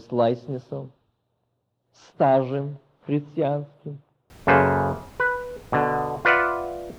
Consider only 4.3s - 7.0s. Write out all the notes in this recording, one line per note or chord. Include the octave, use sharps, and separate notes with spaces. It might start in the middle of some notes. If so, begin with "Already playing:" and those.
F#2 C#3 A#3 A4 B4 C5
B4
B2 D3
F4 B4 D5 E5 F#5